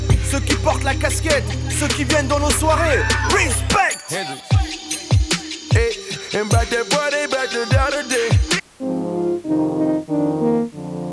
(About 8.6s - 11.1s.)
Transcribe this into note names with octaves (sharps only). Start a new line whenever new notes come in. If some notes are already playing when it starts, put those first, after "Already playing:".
G#2 F3 C4
F4
F2 C3 D#3 D#4
D#4
F2 D#3 D4
A#3
F2 D3 F3